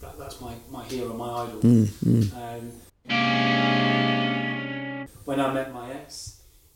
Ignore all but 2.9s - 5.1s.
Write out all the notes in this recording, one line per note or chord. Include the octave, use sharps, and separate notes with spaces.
C3 G#3 A#3 C#4 D4 D5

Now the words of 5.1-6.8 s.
when I met my ex,